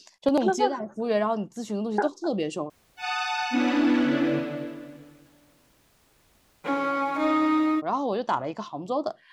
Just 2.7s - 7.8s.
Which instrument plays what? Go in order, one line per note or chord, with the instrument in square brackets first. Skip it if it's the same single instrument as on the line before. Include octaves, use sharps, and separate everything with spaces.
[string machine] F#5 A5 D#6 F#6
B3 C#4 D4 E4
D3
[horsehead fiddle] C#4
D#4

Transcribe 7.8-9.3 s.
然后我就打了一个杭州的，